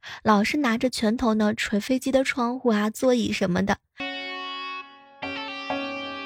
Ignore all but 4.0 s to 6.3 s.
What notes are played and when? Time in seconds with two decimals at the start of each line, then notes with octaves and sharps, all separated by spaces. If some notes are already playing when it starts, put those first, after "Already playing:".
Already playing: C#4 F#4
5.23 C#4 G4
5.36 A4
5.48 G4
5.70 C#4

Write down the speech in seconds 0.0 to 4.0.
老是拿着拳头呢捶飞机的窗户啊、座椅什么的。